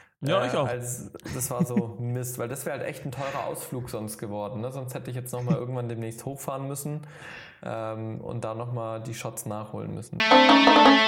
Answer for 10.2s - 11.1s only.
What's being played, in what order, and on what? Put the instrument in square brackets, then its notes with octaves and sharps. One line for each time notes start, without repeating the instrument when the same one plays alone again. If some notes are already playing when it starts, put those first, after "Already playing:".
Already playing: [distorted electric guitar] A3
[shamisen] C4 D4
C#4 D#4
D#4
D4
C#4